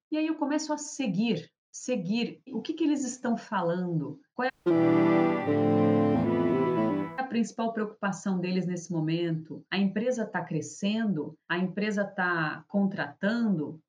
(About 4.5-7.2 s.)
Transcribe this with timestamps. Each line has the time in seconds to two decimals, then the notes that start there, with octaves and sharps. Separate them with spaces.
4.67 F3
4.70 B2 E3 G3 D4 G4
5.47 A2 D3 F3 C4
6.15 E2
6.25 F2 E3 B3 E4
6.53 C3
6.66 B2
6.77 A2
6.90 G2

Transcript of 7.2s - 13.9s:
a principal preocupação deles nesse momento? A empresa está crescendo? A empresa está contratando?